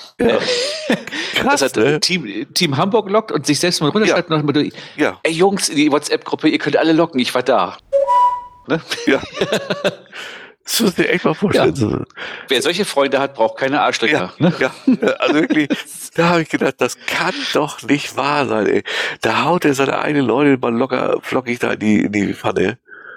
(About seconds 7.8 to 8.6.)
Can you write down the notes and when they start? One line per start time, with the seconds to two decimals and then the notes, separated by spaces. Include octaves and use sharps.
7.93 C#5
8.00 D5
8.07 B5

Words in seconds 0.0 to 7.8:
Ja. Äh, Krass, dass er ne? Team, Team Hamburg lockt und sich selbst mal runterschreibt und durch, Ja, ey Jungs, in die WhatsApp-Gruppe, ihr könnt alle locken, ich war da.